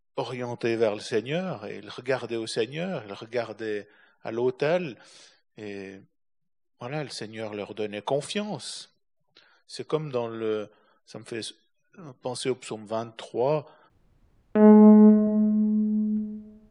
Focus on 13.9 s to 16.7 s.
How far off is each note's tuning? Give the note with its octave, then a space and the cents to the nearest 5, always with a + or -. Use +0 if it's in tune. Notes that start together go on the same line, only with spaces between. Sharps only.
G#3 +40
G#3 +45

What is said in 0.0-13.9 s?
orientés vers le Seigneur et ils regardaient au Seigneur, ils regardaient à l'autel et voilà, le Seigneur leur donnait confiance. C'est comme dans le, ça me fait penser au psaume 23,